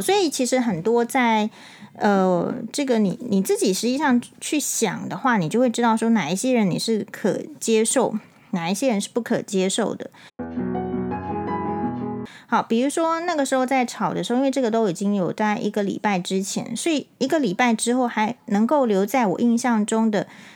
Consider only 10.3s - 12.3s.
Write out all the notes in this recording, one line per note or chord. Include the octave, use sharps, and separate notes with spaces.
E2
B2 F#3
E2 F#5
B2 F#3
F#2 G#5
E3 G#3
F#2 B5
E3 G#3
B2
G#3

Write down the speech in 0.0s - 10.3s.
所以其实很多在。呃，这个你你自己实际上去想的话，你就会知道说哪一些人你是可接受，哪一些人是不可接受的。